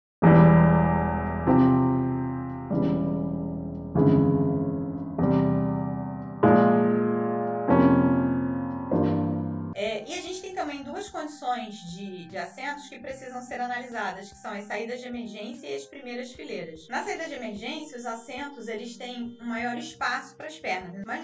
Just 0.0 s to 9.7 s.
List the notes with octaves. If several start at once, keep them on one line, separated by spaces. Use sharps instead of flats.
E1 E2 E3 G3
C3 F3 C4 G4
E1 E2 C#3 E3 G3
G1 F2 C#3 E3 G#3
E2 C3 G3
A#2 F3 G#3
F2 C3 F3 A#3 C#4
G2 E3 A#3 F4 C5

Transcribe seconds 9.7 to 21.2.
É, e a gente tem também duas condições de, de assentos que precisam ser analisadas, que são as saídas de emergência e as primeiras fileiras. Na saída de emergência, os assentos eles têm um maior espaço para as pernas, mas